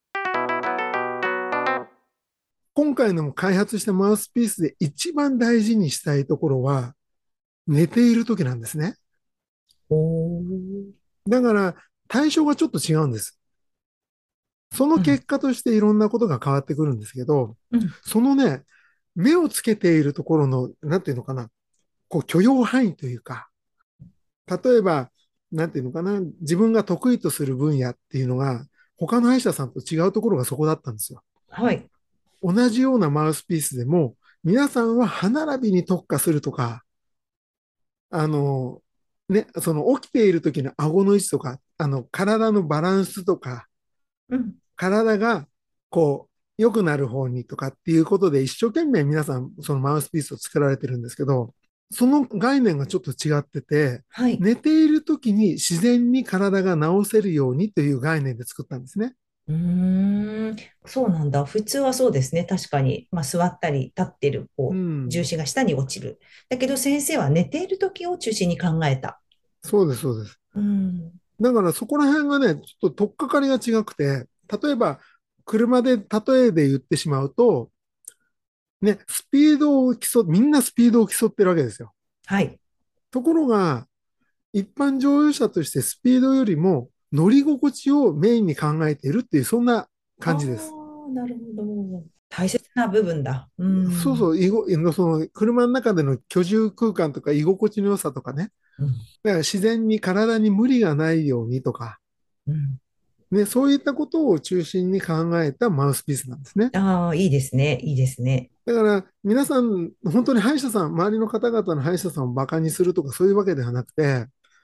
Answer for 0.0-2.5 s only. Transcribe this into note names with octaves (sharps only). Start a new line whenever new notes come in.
G4
F#4
B2 E4
E4
F#3 B3 E4
A4
B2 G4
F#3 B3 F#4
B2 D4
C4